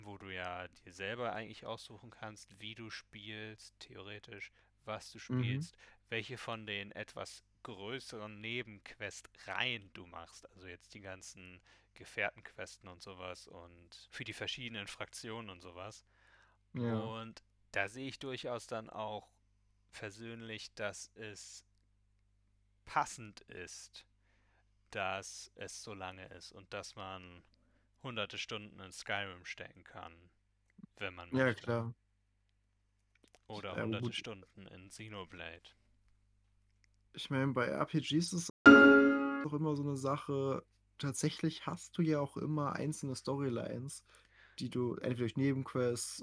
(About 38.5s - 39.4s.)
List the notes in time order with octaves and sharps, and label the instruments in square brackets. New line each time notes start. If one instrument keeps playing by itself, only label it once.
[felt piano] C#4 G#4 F6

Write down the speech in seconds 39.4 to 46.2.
auch immer so 'ne Sache tatsächlich hast du ja auch immer einzelne Storylines, die du entweder durch Nebenquests